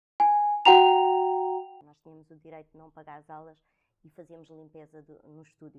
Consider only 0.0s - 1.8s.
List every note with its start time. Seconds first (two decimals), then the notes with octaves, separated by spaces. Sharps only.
0.20 G#5
0.65 F#4 F#5 G5 A#5 F7